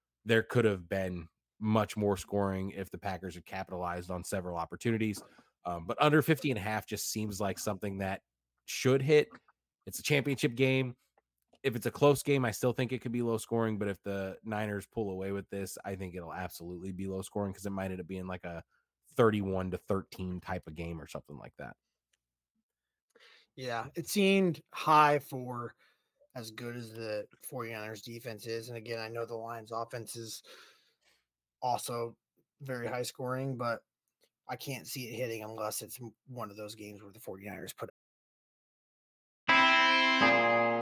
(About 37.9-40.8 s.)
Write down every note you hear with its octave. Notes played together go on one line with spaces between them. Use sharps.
C4 E4
A#2 G#4